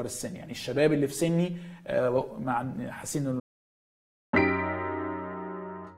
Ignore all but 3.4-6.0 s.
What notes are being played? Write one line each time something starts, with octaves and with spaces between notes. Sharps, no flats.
F#2 D#4 G4 B6 D7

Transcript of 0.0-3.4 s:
السن. يعني الشباب اللي في سني آه، حاسين إن